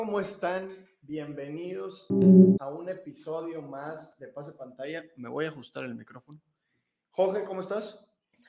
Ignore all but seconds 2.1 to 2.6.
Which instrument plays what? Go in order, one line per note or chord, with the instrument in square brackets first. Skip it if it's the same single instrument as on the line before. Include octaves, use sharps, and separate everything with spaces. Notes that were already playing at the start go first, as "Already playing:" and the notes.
Already playing: [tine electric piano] A#2 G3 C#4 E4 G4
[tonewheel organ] F#3